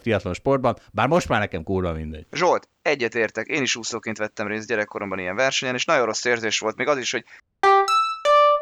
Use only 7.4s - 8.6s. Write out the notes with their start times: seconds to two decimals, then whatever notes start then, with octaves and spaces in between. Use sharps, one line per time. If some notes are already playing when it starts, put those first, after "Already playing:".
7.63 G4
7.88 E6
8.25 D5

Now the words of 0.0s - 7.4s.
triatlon sportban, bár most már nekem kurva mindegy. Zsolt, egyetértek, én is úszóként vettem részt gyerekkoromban ilyen versenyen, és nagyon rossz érzés volt, még az is, hogy